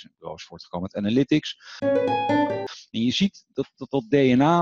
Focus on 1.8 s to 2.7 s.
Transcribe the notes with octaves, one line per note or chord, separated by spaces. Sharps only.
C#4
B4
G#5
D4
G4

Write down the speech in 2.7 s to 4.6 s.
En je ziet dat dat, dat DNA